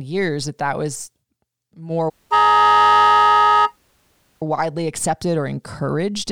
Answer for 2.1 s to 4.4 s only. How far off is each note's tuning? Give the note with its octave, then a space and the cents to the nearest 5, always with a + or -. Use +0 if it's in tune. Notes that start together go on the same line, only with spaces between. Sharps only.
G#4 +20 A#5 +0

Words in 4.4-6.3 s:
widely accepted or encouraged